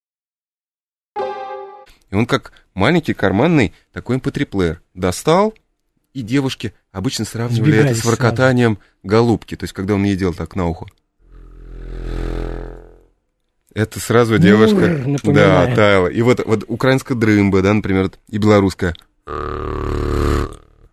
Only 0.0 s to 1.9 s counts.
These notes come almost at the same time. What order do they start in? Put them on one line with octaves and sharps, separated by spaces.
G#4 G4 C5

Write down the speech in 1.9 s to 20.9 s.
и он как маленький карманный такой mp3-плеер достал, и девушки обычно сравнивали это Сбегались с воркотанием голубки, то есть когда он ей делал так на ухо. Это сразу девушка, Мур да, напоминает. таяла. И вот, вот украинская дрымба, да, например, и белорусская.